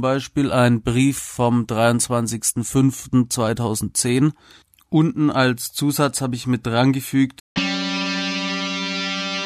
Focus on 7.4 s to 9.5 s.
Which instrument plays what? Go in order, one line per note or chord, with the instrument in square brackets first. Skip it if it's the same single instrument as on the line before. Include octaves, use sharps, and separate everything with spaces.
[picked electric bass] F#3 C#4 [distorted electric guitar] G3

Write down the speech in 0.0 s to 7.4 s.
Beispiel ein Brief vom 23.05.2010. Unten als Zusatz habe ich mit drangefügt,